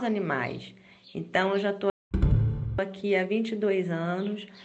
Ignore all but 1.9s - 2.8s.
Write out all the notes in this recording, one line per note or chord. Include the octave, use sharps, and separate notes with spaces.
F3
D3
A2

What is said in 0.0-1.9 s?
animais. Então eu já estou